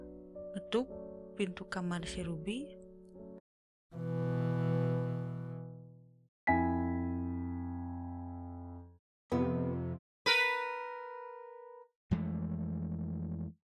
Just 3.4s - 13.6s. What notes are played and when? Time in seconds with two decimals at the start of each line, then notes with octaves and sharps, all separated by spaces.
3.95 B2 E3
6.47 F2 E4 G#5 B6
9.32 F2 C3 B3
10.26 A#4 B4
12.11 F2 E3 G#3 A3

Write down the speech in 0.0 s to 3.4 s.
ngetuk pintu kamar si Ruby.